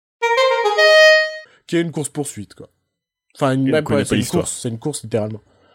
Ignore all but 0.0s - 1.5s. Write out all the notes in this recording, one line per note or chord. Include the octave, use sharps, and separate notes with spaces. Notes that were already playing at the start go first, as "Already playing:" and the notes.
A#4
C5
A#4
G#4
D#5